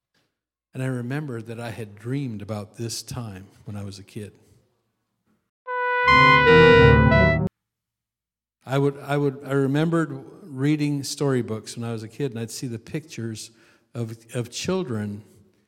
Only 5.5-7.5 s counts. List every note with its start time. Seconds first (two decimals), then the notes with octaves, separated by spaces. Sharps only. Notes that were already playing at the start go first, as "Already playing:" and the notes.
5.69 B4
6.07 D2 C3 C6
6.46 F1 E3 B3 A#4
6.76 D2 A2 C3
7.11 D#2 F#3 E5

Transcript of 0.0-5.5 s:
And I remembered that I had dreamed about this time when I was a kid.